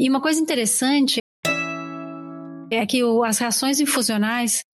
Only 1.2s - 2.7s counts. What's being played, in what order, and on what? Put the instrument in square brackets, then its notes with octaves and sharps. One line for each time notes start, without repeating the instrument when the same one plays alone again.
[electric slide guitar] E3 C#4 [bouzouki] E5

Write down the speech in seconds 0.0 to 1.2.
e, uma coisa interessante